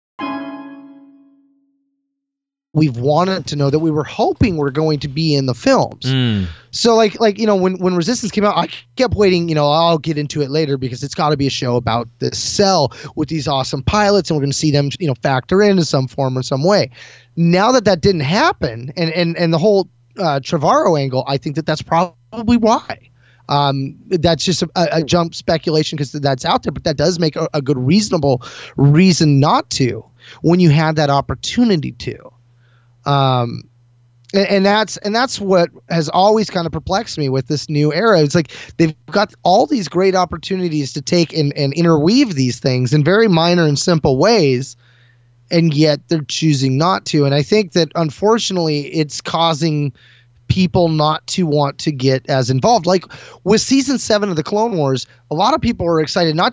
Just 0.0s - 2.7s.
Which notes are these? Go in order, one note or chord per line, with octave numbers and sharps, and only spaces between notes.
C#4 D4 E4 G#5 C6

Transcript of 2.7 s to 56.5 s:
we've wanted to know that we were hoping were going to be in the films. Mm. So like like you know when when Resistance came out, I kept waiting. You know, I'll get into it later because it's got to be a show about this cell with these awesome pilots, and we're going to see them you know factor in in some form or some way. Now that that didn't happen, and and and the whole uh, Trevorrow angle, I think that that's probably why. Um, that's just a, a jump speculation because that's out there, but that does make a, a good reasonable reason not to when you had that opportunity to. Um, and, and that's and that's what has always kind of perplexed me with this new era. It's like they've got all these great opportunities to take and, and interweave these things in very minor and simple ways, and yet they're choosing not to. And I think that unfortunately, it's causing people not to want to get as involved. Like with season seven of the Clone Wars, a lot of people are excited not